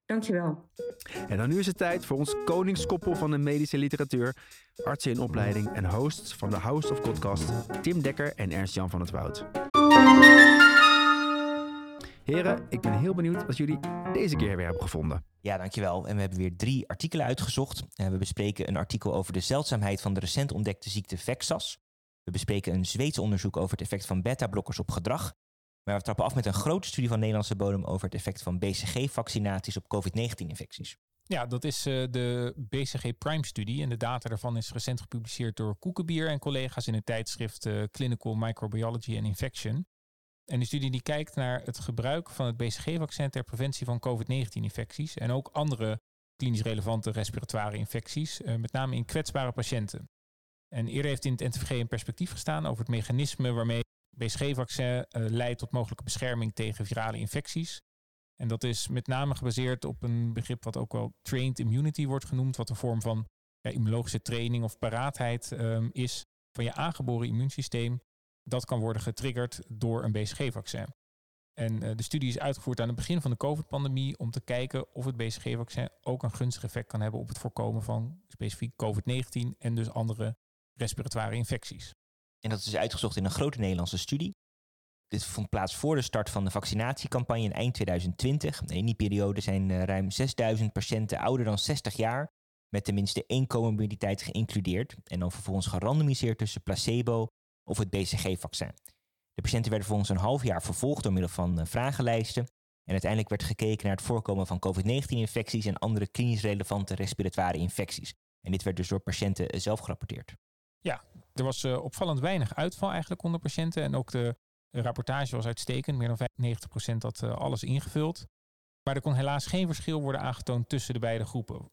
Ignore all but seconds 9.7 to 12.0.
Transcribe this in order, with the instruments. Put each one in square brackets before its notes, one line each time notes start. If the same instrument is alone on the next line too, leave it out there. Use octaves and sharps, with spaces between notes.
[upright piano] D4 [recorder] D6
[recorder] A#5
[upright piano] C4
[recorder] C6
[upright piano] D4
[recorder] A#6
A6
F6
F6
D#6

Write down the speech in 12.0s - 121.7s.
Heren, ik ben heel benieuwd wat jullie deze keer weer hebben gevonden. Ja, dankjewel. En we hebben weer drie artikelen uitgezocht. We bespreken een artikel over de zeldzaamheid van de recent ontdekte ziekte VEXAS. We bespreken een Zweedse onderzoek over het effect van beta-blokkers op gedrag. Maar we trappen af met een grote studie van Nederlandse bodem over het effect van BCG-vaccinaties op COVID-19-infecties. Ja, dat is uh, de BCG Prime-studie. En de data daarvan is recent gepubliceerd door Koekenbier en collega's in het tijdschrift uh, Clinical Microbiology and Infection. En de studie die kijkt naar het gebruik van het BCG-vaccin ter preventie van COVID-19-infecties en ook andere klinisch relevante respiratoire infecties, uh, met name in kwetsbare patiënten. En eerder heeft in het NTVG een perspectief gestaan over het mechanisme waarmee BCG-vaccin uh, leidt tot mogelijke bescherming tegen virale infecties. En dat is met name gebaseerd op een begrip wat ook wel trained immunity wordt genoemd, wat een vorm van ja, immunologische training of paraatheid um, is van je aangeboren immuunsysteem. Dat kan worden getriggerd door een BCG-vaccin. En uh, de studie is uitgevoerd aan het begin van de COVID-pandemie om te kijken of het BCG-vaccin ook een gunstig effect kan hebben op het voorkomen van specifiek COVID-19 en dus andere respiratoire infecties. En dat is uitgezocht in een grote Nederlandse studie. Dit vond plaats voor de start van de vaccinatiecampagne in eind 2020. In die periode zijn ruim 6000 patiënten ouder dan 60 jaar met tenminste één comorbiditeit geïncludeerd en dan vervolgens gerandomiseerd tussen placebo of het BCG-vaccin. De patiënten werden volgens een half jaar vervolgd door middel van vragenlijsten en uiteindelijk werd gekeken naar het voorkomen van COVID-19-infecties en andere klinisch relevante respiratoire infecties. En dit werd dus door patiënten zelf gerapporteerd. Ja, er was uh, opvallend weinig uitval eigenlijk onder patiënten. En ook de rapportage was uitstekend. Meer dan 95% had uh, alles ingevuld. Maar er kon helaas geen verschil worden aangetoond tussen de beide groepen.